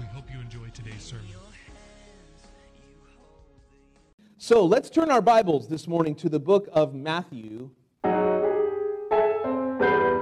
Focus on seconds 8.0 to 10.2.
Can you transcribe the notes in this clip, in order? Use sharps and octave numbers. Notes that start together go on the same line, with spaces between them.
F#3 D#4 F#4 G#4
G4 G#4
A4 E5 G#5
C4
E2 G3 B4 F#5 G6 C7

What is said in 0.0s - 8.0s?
hope you enjoy today's sermon. So let's turn our Bibles this morning to the book of Matthew,